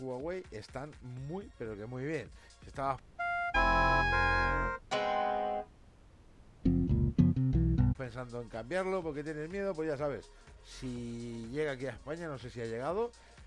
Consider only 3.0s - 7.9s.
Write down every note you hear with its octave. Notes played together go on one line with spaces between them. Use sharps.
F5
F1 C4 E4 G#5
A#4 C5
G#3 B3 C4 F#4
F#1 F3 C4
F1 C#2 A#2
F#2 C#3 F3 B3
C3
B1 E3
B1 G2 B2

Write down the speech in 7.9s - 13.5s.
pensando en cambiarlo porque tienes miedo, pues ya sabes, si llega aquí a España, no sé si ha llegado,